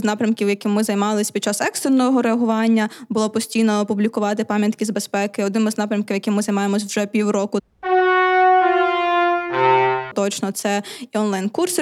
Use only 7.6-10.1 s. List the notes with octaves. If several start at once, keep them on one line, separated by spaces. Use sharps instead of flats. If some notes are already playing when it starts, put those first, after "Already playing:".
F#4
F4
C3